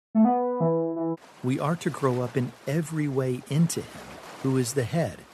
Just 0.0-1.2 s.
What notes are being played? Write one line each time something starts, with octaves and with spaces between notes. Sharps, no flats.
A3
B3
E3
E3